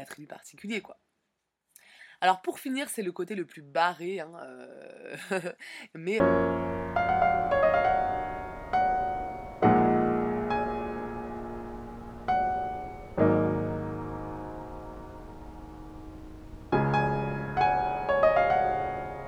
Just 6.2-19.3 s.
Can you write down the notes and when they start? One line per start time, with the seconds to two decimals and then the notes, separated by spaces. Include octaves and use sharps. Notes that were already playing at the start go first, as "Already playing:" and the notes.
Already playing: F#2 F3 A#3 C#4 C#5
6.96 F5
7.09 F#5
7.22 F5
7.51 C#5
7.63 D#5
7.74 F5
7.84 F#5
8.73 F#5
9.62 A#1 A#2 G#3 D#4 F#5
10.50 G#5
12.28 F#5
13.18 G#1 G#2 F#3 A#3 D#4
16.72 C#2 C#3 G#3 G#5
16.94 G#5
17.57 F#5
17.61 G#5
18.09 C#5
18.23 D#5
18.36 F5
18.50 F#5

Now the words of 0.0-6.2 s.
attribut particulier, quoi. Alors pour finir, c'est le côté le plus barré, hein, euh, mais